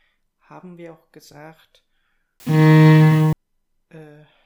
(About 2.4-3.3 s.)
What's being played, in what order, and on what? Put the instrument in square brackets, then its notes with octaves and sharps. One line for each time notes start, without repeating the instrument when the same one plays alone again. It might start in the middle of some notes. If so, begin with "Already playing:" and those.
[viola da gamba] D#3